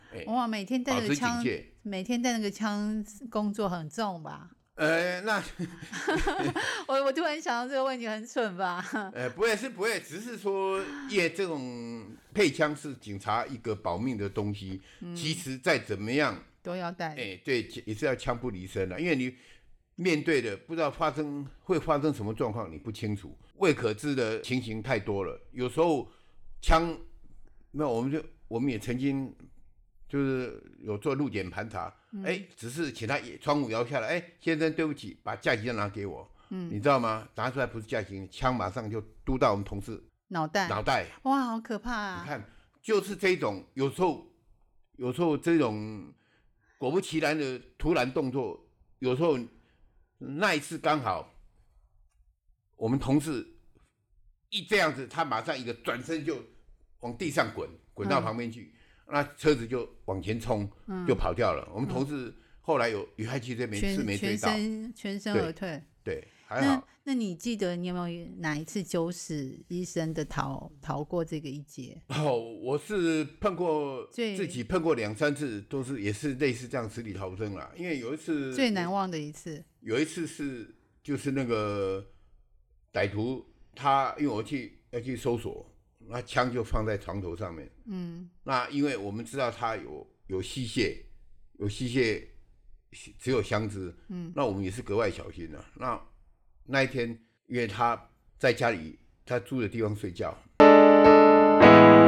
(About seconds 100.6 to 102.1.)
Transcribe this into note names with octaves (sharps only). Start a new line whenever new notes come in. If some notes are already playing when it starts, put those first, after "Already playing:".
Already playing: G#3 D4 A4
G#3 D4 A4
A2 E3 G#3 B3 E4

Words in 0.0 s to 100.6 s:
哎，哇，每天带保持警那个枪，每天带那个枪工作很重吧？呃，那我我突然想到这个问题很蠢吧？呃不会是不会，只是说，因为这种配枪是警察一个保命的东西，嗯其实再怎么样。都要带，哎、对，也是要枪不离身的，因为你面对的不知道发生会发生什么状况，你不清楚，未可知的情形太多了。有时候枪，那我们就我们也曾经就是有做路检盘查，哎、只是请他窗户摇下来，哎，先生对不起，把架机拿给我，嗯，你知道吗？拿出来不是架机，枪马上就嘟到我们同事。脑袋，脑袋，哇，好可怕啊！你看，就是这种，有时候，有时候这种果不其然的突然动作，有时候那一次刚好，我们同事一这样子，他马上一个转身就往地上滚，滚到旁边去，那车子就往前冲，就跑掉了。我们同事后来有有害汽车没事全全没追到，身全身而退。对，还那好。那你记得你有没有哪一次九死一生的逃逃过这个一劫？哦，我是碰过最自己碰过两三次，都是也是类似这样死里逃生啦。因为有一次最难忘的一次，有一次是就是那个歹徒他因为我去要去搜索，那枪就放在床头上面。嗯，那因为我们知道他有有吸械，有吸械只有枪支。嗯，那我们也是格外小心的、那那一天因为他在家里他住的地方睡觉，